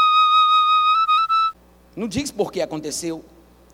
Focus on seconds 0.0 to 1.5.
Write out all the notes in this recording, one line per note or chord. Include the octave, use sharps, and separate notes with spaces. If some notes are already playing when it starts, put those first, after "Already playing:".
Already playing: D#6
E6
D#6
E6
E6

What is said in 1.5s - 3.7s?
Não diz por que aconteceu.